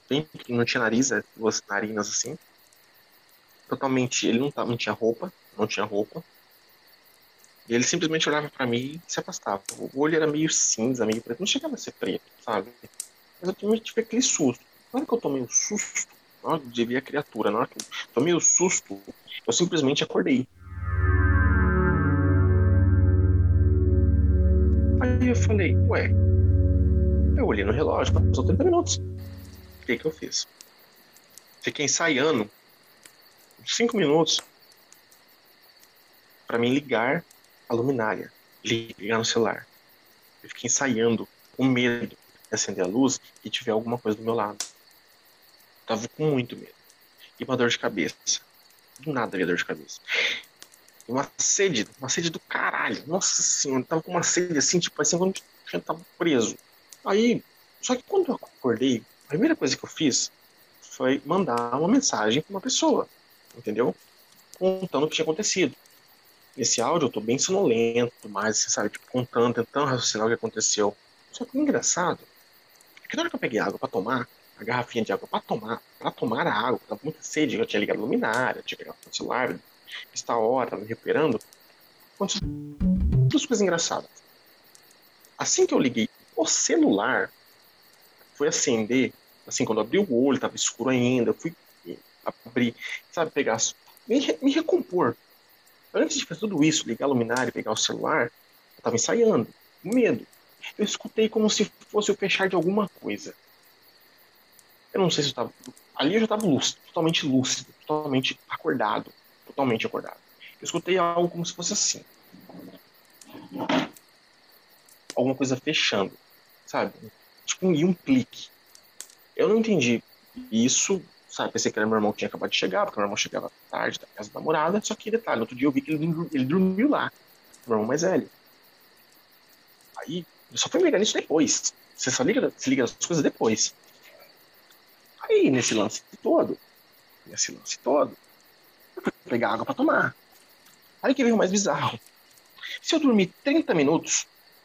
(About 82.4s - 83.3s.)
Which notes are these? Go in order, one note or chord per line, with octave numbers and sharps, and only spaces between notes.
D3 D4
F#3 D4
A1 D2
C3 D#3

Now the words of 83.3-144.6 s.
duas coisas engraçadas. Assim que eu liguei o celular, foi acender, assim, quando abri o olho, tava escuro ainda, eu fui abrir, sabe, pegar, me, me recompor. Antes de fazer tudo isso, ligar a luminária, pegar o celular, eu tava ensaiando, com medo. Eu escutei como se fosse o fechar de alguma coisa. Eu não sei se eu tava. Ali eu já tava lúcido, totalmente lúcido, totalmente acordado. Totalmente acordado. Eu escutei algo como se fosse assim. Alguma coisa fechando, sabe? Tipo, um clique. Eu não entendi isso, sabe? Pensei que era meu irmão que tinha acabado de chegar, porque meu irmão chegava tarde da casa da namorada. Só que detalhe, outro dia eu vi que ele, ele dormiu lá. Meu irmão mais velho. Aí, eu só fui me ligar nisso depois. Você só liga, se liga as coisas depois. Aí, nesse lance todo, nesse lance todo, eu fui pegar água para tomar. Aí que veio o mais bizarro. Se eu dormir 30 minutos,